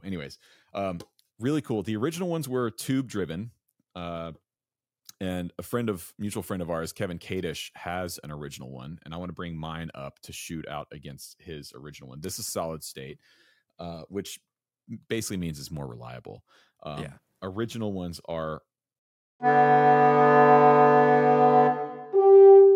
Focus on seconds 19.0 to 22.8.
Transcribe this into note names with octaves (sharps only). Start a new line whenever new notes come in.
D3 B3
G4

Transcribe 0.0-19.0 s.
Anyways, um, really cool. The original ones were tube driven. Uh, and a friend of mutual friend of ours, Kevin Kadish, has an original one, and I want to bring mine up to shoot out against his original one. This is solid state, uh, which basically means it's more reliable. Um, Yeah. Original ones are